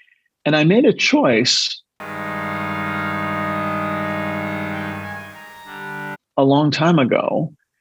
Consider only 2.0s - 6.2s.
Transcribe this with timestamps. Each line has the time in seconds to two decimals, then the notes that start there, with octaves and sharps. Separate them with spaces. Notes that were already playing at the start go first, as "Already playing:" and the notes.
Already playing: G2 D#3 G#3 D#4
2.39 F5
4.72 G5
5.03 G#5
5.34 A#5
5.65 D3 G3 D4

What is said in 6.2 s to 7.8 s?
a long time ago